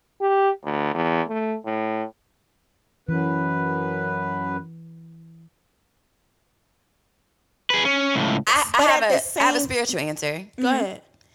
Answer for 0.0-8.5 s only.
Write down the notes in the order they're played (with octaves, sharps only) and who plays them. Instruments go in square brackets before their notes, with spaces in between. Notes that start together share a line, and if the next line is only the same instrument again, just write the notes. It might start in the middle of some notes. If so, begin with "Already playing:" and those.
[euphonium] G4
D2
E2
A3
A2
[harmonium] F#2 B4 [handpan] E3
[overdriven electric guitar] G#4 B4
C#4
C#2 A2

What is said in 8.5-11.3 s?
I, I But have at a, the I have a spiritual answer Go mm-hmm. ahead.